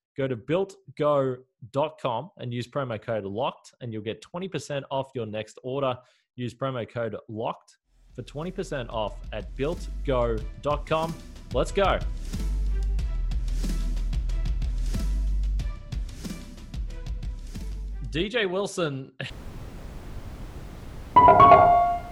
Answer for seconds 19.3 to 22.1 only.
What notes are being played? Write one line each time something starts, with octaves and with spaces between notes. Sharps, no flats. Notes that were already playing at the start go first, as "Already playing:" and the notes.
B5
F5
C#6
F5